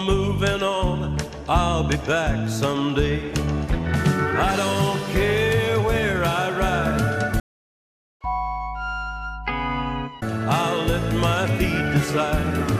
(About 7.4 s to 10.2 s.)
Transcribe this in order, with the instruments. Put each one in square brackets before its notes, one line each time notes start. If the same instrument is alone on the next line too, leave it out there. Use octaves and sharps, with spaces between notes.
[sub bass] G#1 [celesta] F#5 B5 [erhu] C#6
[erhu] F6
[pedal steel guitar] C#3 B3 G#4 [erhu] B5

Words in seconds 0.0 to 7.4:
moving on. I'll be back someday. I don't care where I ride.